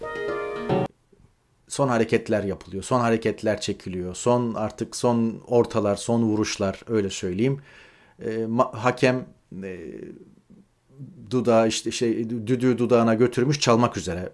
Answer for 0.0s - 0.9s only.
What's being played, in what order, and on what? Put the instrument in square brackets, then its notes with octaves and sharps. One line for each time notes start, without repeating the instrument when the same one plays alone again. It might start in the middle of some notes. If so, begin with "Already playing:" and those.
[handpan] A#4 D#5
[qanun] G#4
[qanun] F4 [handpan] D5
[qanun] A#3
[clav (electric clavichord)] C3 F#3 A4 [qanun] D#3 G3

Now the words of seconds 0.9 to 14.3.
son hareketler yapılıyor. Son hareketler çekiliyor. Son artık son ortalar, son vuruşlar öyle söyleyeyim. E, hakem e, dudağı işte şey düdüğü dudağına götürmüş çalmak üzere.